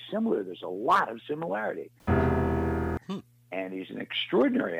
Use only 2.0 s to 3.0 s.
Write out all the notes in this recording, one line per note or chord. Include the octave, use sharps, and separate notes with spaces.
E1 E2 C3